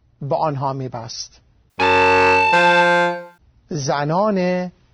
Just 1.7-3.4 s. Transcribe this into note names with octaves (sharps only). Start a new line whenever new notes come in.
F#2 G#5 A5
F3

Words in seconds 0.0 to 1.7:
به آنها میبست.